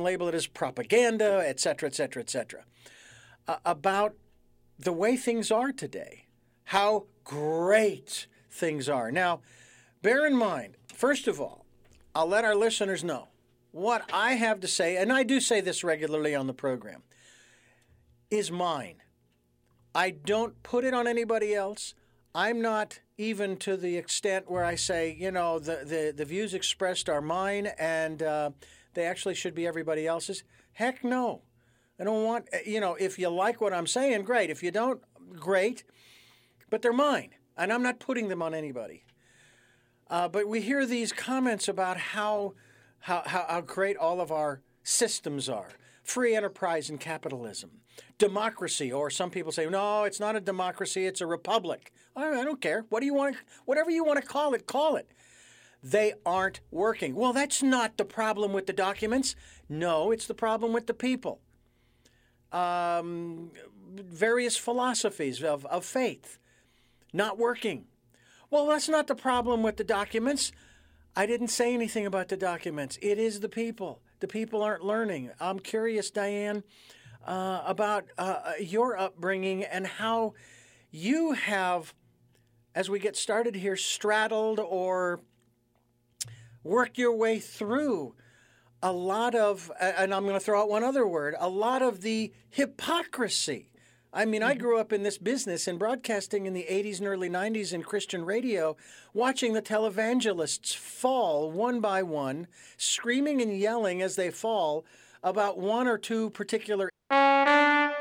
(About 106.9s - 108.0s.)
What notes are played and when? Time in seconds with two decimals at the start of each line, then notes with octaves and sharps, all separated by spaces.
107.11 C#4
107.46 D4